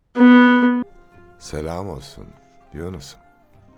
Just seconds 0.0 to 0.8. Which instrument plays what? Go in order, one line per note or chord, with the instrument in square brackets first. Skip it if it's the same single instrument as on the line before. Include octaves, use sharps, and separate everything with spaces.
[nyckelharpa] B3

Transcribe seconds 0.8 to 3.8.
selam olsun Yunus'um.